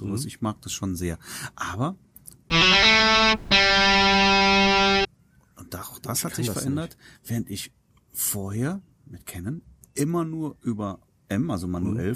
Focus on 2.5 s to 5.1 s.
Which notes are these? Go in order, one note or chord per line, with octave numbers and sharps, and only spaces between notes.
E3
F#3
G3
A3
G3